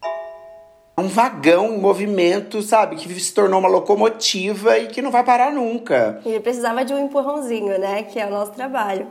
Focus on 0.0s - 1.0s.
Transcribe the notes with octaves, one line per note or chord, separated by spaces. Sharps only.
F#4 G#4 E5 G#5 B5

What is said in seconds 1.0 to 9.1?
um vagão em movimento, sabe? Que se tornou uma locomotiva e que não vai parar nunca. Ele precisava de um empurrãozinho, né? Que é o nosso trabalho.